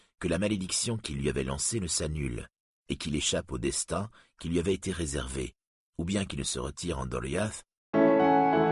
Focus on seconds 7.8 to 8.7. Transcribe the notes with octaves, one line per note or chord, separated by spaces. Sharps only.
E3 A3 C#4 E5
F#5
G#5
E3 A3 E4 F#5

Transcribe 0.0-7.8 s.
que la malédiction qu'il lui avait lancée ne s'annule, et qu'il échappe au destin qui lui avait été réservé, ou bien qu'il ne se retire en Doriath